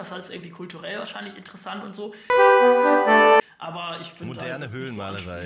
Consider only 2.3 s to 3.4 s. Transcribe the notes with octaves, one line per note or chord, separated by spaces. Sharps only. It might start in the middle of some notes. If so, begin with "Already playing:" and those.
Already playing: B4
G4
B3
D4 G4
A3 A4 D5